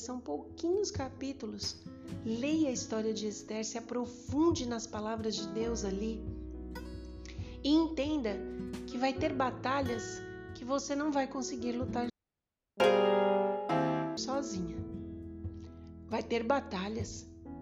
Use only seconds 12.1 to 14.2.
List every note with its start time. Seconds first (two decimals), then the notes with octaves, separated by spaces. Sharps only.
12.80 B2 G3 G#4 A#4 C5 F5 G#5
13.69 D#2 C4 E4 F5